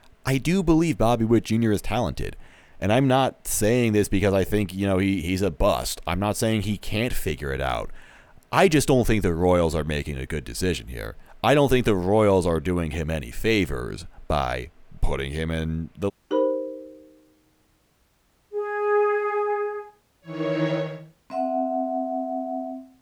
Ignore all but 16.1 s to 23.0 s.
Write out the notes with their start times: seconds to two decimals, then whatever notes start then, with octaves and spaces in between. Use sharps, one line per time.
16.31 D#4 G4 A#4 C5 B5
18.53 G#4
20.21 D#3 E3 C#5
21.30 C4 E5 F#5